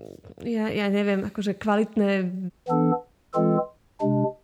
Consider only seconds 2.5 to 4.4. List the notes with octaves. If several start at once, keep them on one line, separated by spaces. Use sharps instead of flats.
E3 B3 D4 A4
E3 G#3 C4 F4 A4
C3 G#3 D4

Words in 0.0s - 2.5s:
ja, ja neviem, akože kvalitné